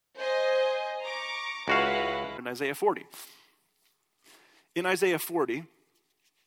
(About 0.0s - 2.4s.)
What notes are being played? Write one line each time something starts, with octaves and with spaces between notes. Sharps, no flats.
C5 D#5 G#5
A#5 C#6 D6
C#2 E4 F#4 B4 F5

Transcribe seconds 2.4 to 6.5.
in Isaiah 40. In Isaiah 40,